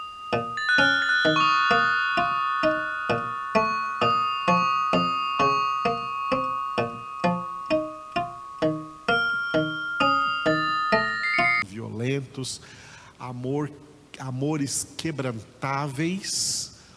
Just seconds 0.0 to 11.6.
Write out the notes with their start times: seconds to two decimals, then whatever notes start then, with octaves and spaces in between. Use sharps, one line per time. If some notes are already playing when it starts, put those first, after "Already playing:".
Already playing: D#6
0.33 A#2
0.57 A6
0.69 F#6
0.78 C#4 F6
1.02 A6
1.09 F#6
1.25 D#3
1.36 C#6
1.40 D#6
1.71 A#3 D#6
2.17 F4
2.63 D#4
3.10 A#2
3.55 A3 C#6
4.01 A#2 D#6
4.48 F3 C#6
4.93 F2 D#6
5.39 C#3 C#6
5.85 A#3
6.32 C4
6.78 A#2
7.24 F3
7.71 D#4
8.16 F4
8.62 D#3
9.09 A#3 F6
9.54 D#3
10.00 C#4 D#6
10.46 D#3 A6
10.92 A3 A#6
11.23 C7
11.34 F4 C#7
11.44 C7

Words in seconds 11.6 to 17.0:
violentos, amor, amores quebrantáveis.